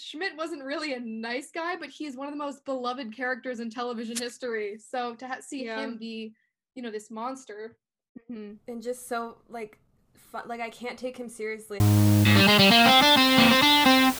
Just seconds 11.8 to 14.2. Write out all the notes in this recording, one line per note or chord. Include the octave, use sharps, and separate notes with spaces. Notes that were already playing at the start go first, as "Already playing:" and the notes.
Already playing: G#2
G#2
G3
G#3
G3
A#3
C4
D4
C4
A#3
C4
D4
C4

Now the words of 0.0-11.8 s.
schmidt wasn't really a nice guy but he's one of the most beloved characters in television history so to ha- see yeah. him be you know this monster Mm-hmm. And just so like fun, like I can't take him seriously.